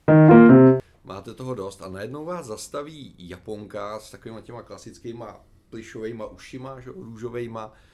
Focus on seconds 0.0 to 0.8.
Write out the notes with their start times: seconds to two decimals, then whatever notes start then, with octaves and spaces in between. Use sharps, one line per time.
0.08 D#3
0.28 A#3 F4
0.49 C3